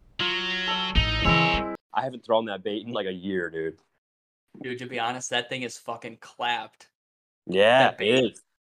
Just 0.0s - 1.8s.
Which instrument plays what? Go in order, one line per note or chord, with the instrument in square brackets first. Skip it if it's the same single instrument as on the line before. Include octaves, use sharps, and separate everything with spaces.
[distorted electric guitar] F#3 [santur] F4
[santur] A4 E6
[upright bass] A1 E4 [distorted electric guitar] D#4
[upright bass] C#3 E3 [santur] G#3 C4 E4 [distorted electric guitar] A#4 C#5
[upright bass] G3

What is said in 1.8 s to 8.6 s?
I haven't thrown that bait in like a year, dude. Dude, to be honest, that thing is fucking clapped. Yeah, it is.